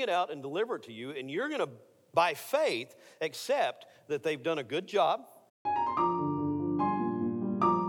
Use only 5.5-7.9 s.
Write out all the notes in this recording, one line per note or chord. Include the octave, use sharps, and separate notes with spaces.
G#5
A#5
C6
F3 A#5 D6
D3
D3
F3
G3 G#5 C6
A#2
A#2
G3
F3 A#5 D6